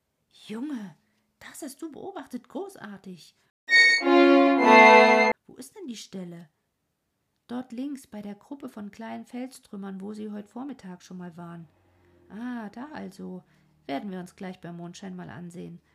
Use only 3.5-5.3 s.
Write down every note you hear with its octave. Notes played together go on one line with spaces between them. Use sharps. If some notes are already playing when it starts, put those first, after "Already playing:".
A#6 C#7
C#4 F4
A3 B3 C7